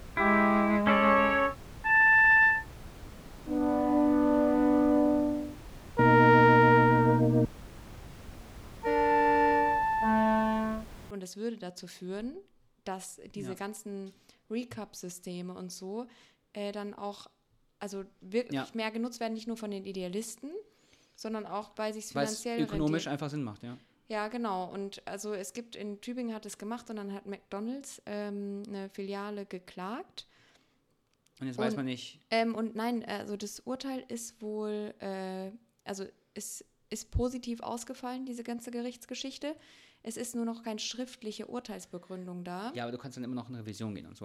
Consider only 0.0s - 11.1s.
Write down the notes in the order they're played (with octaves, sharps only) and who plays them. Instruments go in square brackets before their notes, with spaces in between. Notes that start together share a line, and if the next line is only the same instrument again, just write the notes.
[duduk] G#3 [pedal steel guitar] E4 [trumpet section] G4
[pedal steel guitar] C#4 A4 D5 [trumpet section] C#5
[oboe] A5
[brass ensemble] B3 D4
[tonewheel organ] B2 A#3 D#4 [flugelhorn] A#4
[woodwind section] D4 A#4 [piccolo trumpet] A5
[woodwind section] A3